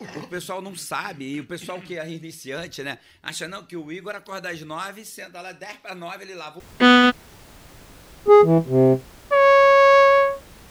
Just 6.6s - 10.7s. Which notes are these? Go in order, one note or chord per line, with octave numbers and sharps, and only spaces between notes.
B3
G#4
E3
C3
C#5